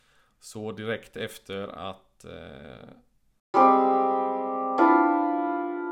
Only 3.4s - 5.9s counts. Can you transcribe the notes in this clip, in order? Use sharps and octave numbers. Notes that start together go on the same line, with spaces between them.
G3 G#3 C4 G4
D4 E4 F4 B4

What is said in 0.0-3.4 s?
Så direkt efter att eh,